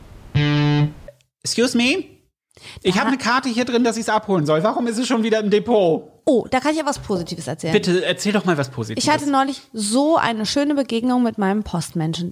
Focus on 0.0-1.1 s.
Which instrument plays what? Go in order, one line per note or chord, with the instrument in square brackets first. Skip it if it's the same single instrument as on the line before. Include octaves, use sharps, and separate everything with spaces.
[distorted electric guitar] D3